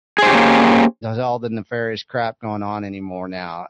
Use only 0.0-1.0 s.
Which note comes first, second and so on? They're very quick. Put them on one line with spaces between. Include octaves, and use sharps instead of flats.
G#4 C5 G4 C#4 A#3